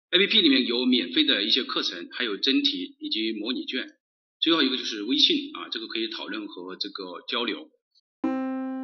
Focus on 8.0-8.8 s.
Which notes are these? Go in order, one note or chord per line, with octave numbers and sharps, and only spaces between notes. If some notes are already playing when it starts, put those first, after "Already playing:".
C4